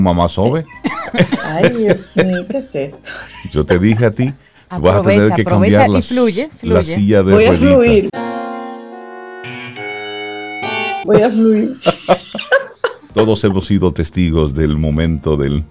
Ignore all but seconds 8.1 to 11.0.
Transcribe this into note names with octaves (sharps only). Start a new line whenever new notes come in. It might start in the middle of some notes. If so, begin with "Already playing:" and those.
A#3 C4 C#4 F4
F#4
B2
G#2 F#5
G#3 A3 F#4 G4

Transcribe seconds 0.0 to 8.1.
mamá Sobe. Ay, Dios mío, ¿qué es esto? Yo te dije a ti. Tú vas a tener que cambiar la silla de Voy a fluir,